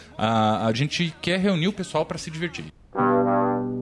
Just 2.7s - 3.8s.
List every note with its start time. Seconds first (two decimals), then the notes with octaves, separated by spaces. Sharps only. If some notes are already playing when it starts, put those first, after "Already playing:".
2.95 G2 B2 G3 B3 D4 G4
3.24 G2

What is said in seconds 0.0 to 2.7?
a, a gente quer reunir o pessoal para se divertir.